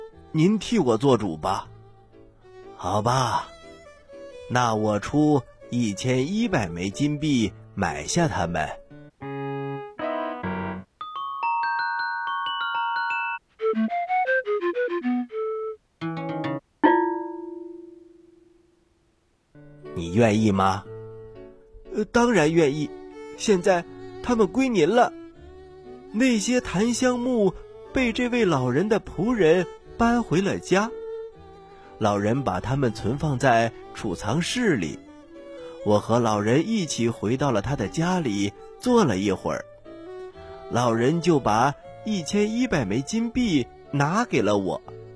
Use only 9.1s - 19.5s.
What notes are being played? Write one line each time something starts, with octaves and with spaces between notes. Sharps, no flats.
C#3 G#4
B3 D#4 E4 C5 D#5 E5
G1 F#2 F#3 E4 G4 A#4
D#6
C#6
A#5
G6
F#6
F#6
C#6
F#7
F6
A#5
F#6
E7
A4
A3
F5
F#5
C5
G#4
F4
B4
F4
B3
A4
E3
C#4
D#3
C#3
E4 F4 D5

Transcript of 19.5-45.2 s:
你愿意吗？呃，当然愿意。现在它们归您了。那些檀香木被这位老人的仆人搬回了家。老人把它们存放在储藏室里，我和老人一起回到了他的家里，坐了一会儿，老人就把一千一百枚金币拿给了我，